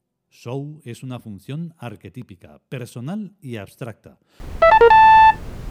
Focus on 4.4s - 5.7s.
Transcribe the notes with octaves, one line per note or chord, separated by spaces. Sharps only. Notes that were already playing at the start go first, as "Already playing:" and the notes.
E5
A5
A#4
A5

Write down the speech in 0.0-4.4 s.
Show es una función arquetípica, personal y abstracta,